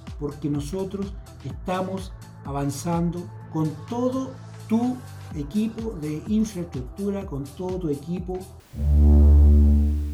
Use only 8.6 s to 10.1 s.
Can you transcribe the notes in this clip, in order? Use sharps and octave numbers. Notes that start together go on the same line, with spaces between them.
D2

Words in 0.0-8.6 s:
porque nosotros estamos avanzando con todo tu equipo de infraestructura, con todo tu equipo